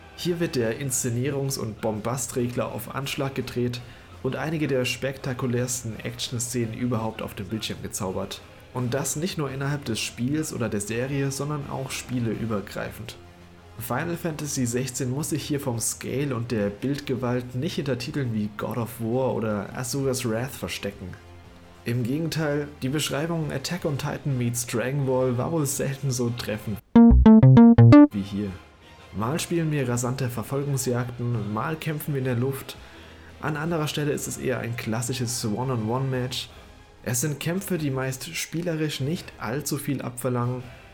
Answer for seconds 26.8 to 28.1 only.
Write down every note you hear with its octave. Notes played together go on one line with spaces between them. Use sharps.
A#3
B1
A3
C3
A#3
A#2
D4